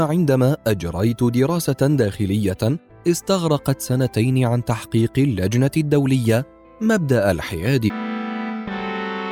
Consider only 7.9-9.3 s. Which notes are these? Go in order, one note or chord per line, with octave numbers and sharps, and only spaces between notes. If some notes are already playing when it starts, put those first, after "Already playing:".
Already playing: G3 A3 B3 E4
F#3 G3 C4 F#4 A4